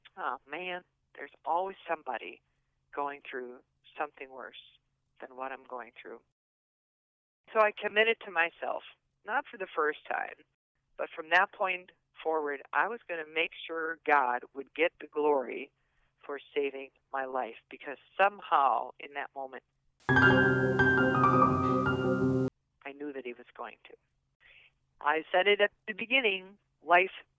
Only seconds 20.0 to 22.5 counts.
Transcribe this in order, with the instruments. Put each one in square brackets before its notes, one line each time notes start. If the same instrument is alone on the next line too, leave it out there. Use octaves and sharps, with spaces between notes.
[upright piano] C3 G#6
G6
F6
G3 C4 G6
C3
G3 C4
C3 G6
G3 C4 F6
C3 D#6
D6
G3 C4 D#6
D6
C3
G3 C4
C3 F6
G3 C4
C3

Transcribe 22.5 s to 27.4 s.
I knew that He was going to. I said it at the beginning life